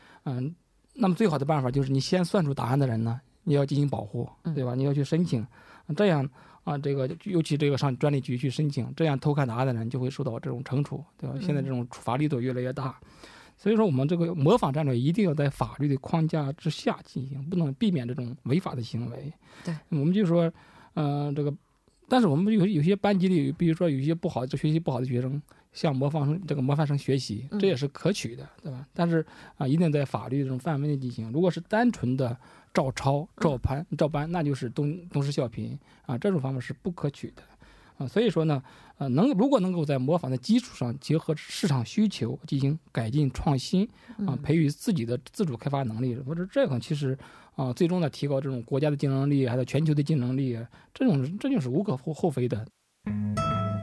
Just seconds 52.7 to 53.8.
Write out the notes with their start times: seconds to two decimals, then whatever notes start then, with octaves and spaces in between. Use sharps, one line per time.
53.07 G#2 G#3
53.37 G#1 D2 G#2 E5
53.53 G#2 F#3 G#3